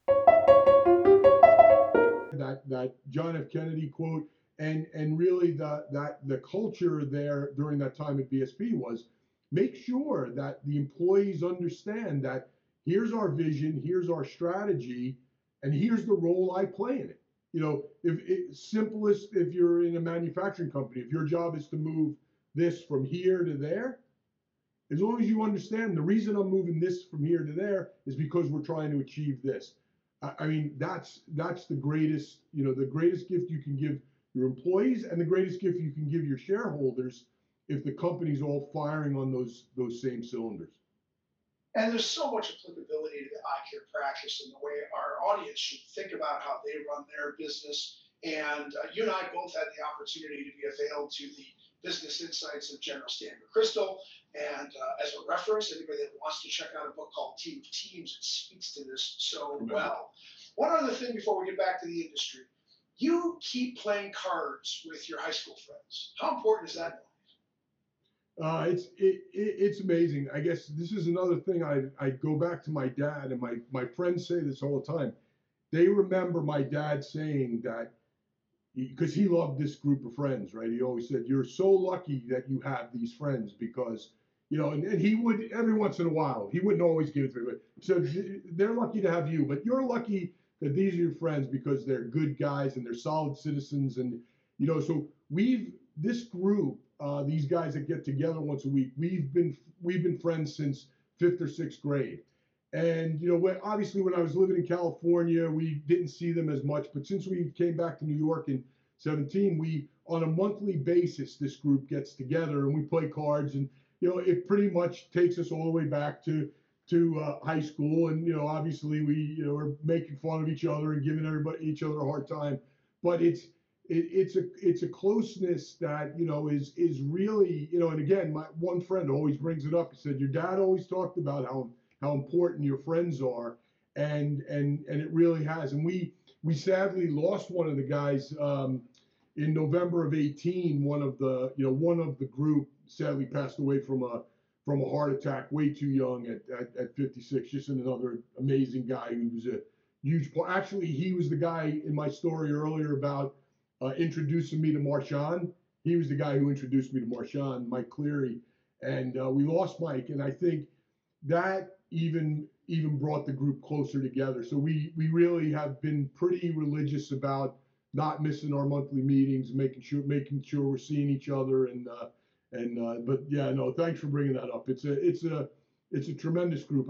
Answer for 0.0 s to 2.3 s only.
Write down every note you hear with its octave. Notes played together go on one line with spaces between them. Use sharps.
C#5
E5
C#5
C#5
F4
G4
C#5
E5
E5
C#5
A#4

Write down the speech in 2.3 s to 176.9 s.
That that John F. Kennedy quote and and really the that the culture there during that time at VSP was make sure that the employees understand that here's our vision, here's our strategy, and here's the role I play in it. You know, if it, simplest if you're in a manufacturing company, if your job is to move this from here to there, as long as you understand the reason I'm moving this from here to there is because we're trying to achieve this. I, I mean, that's that's the greatest, you know, the greatest gift you can give your employees and the greatest gift you can give your shareholders if the company's all firing on those those same cylinders. And there's so much applicability to the eye care practice and the way our audience should think about how they run their business. And uh, you and I both had the opportunity to be availed to the business insights of General Stan McChrystal. And uh, as a reference, anybody that wants to check out a book called Team of Teams, it speaks to this so well. One other thing before we get back to the industry. You keep playing cards with your high school friends. How important is that? Uh, it's it, it, it's amazing. I guess this is another thing. I I go back to my dad and my my friends say this all the time. They remember my dad saying that because he, loved this group of friends, right? He always said, "You're so lucky that you have these friends because." You know, and, and he would every once in a while, he wouldn't always give it to me, so they're lucky to have you, but you're lucky that these are your friends because they're good guys and they're solid citizens. And, you know, so we've, this group, uh, these guys that get together once a week, we've been, we've been friends since fifth or sixth grade. And, you know, when, obviously when I was living in California, we didn't see them as much, but since we came back to New York in 17, we, on a monthly basis, this group gets together and we play cards and, you know, it pretty much takes us all the way back to to uh, high school, and you know, obviously we you know are making fun of each other and giving everybody each other a hard time. But it's it, it's a it's a closeness that you know is is really you know. And again, my one friend always brings it up. He said your dad always talked about how how important your friends are, and and and it really has. And we we sadly lost one of the guys um, in November of 18. One of the you know one of the group sadly passed away from a from a heart attack way too young at, at, at 56. Just another amazing guy who was a huge. Actually, he was the guy in my story earlier about uh, introducing me to Marchon. He was the guy who introduced me to Marchon, Mike Cleary, and uh, we lost Mike. And I think that even even brought the group closer together. So we we really have been pretty religious about not missing our monthly meetings, making sure making sure we're seeing each other. And uh, and uh, but yeah, no, thanks for bringing that up. It's a it's a it's a tremendous group.